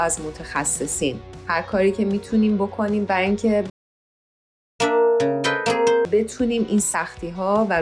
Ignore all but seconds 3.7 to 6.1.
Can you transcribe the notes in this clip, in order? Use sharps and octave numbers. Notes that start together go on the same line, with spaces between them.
A#3 D4 E5
C#3
A4 B4 C5 D#5 G5 G#5
A#3 C4 G#4
C5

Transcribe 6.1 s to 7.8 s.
بتونیم این سختی ها و